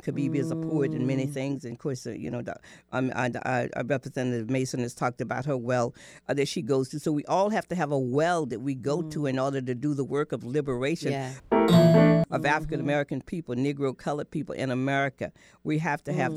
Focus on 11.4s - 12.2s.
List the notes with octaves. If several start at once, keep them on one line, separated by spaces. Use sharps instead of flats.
A3 E4 G4 A#4
F3
A#2 E3
A3 D4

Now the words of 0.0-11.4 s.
Kibibi is a poet in many Mm. things, and of course, uh, you know, the, um, uh, uh, uh, Representative Mason has talked about her well uh, that she goes to. So we all have to have a well that we go Mm. to in order to do the work of liberation Yeah.